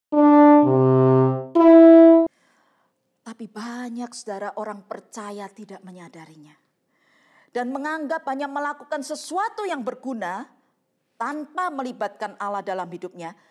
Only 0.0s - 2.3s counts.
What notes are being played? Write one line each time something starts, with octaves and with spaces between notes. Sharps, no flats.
D4
C3
E4